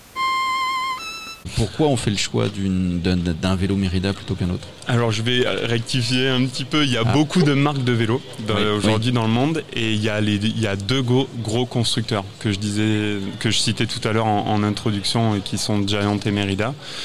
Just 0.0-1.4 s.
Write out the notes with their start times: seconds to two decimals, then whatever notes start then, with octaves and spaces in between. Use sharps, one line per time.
0.18 C6
1.00 E6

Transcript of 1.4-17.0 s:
Pourquoi on fait le choix d'un vélo Mérida plutôt qu'un autre? Alors je vais rectifier un petit peu. Il y a Ah. beaucoup de marques de vélos dans- Oui, aujourd'hui dans le monde et il y a, les, il y a deux gros, gros constructeurs que je disais, que je citais tout à l'heure en, en introduction et qui sont Giant et Merida.